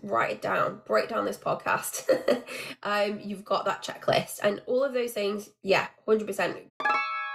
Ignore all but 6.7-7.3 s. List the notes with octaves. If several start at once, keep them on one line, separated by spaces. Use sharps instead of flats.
G#5 C#6 D6 E6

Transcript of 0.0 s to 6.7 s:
Write it down. Break down this podcast. um, you've got that checklist and all of those things. Yeah, 100%.